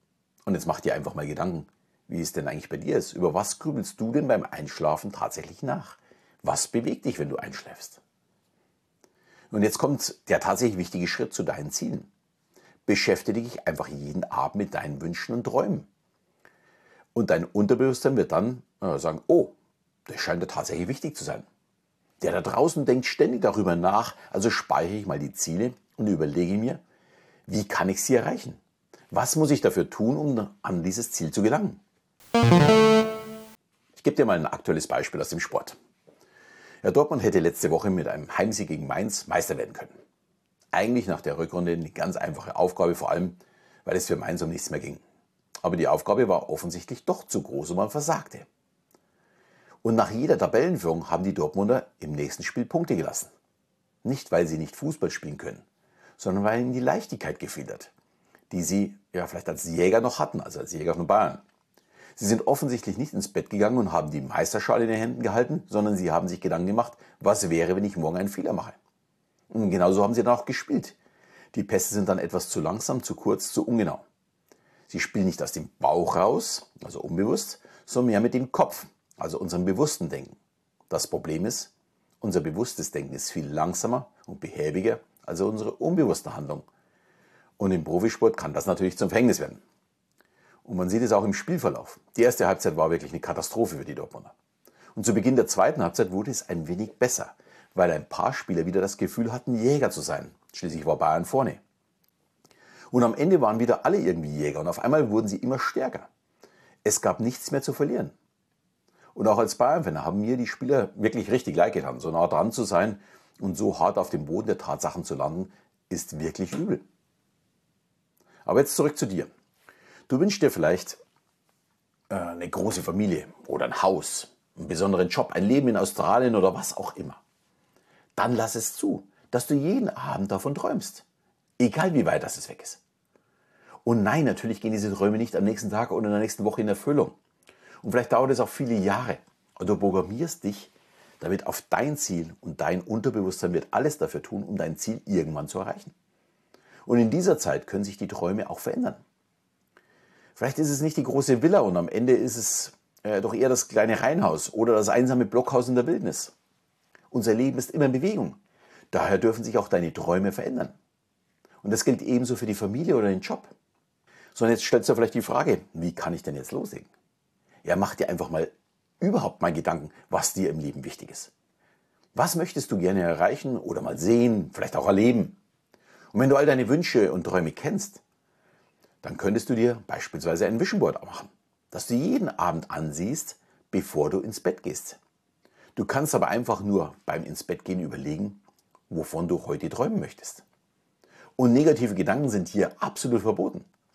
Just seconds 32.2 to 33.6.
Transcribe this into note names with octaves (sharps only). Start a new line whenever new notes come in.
A#3
A#2
F3
D3
A3